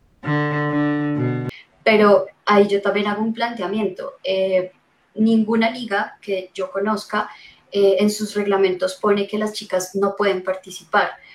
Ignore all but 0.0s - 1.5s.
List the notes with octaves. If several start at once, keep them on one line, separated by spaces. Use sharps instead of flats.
D3
D3
B2